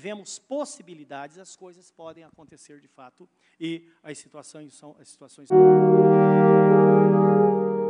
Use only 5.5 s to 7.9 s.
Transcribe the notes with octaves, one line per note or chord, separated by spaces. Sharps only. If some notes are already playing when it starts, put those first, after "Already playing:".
Already playing: D#3 G3 A#3 F#4
G4
G#4
A#4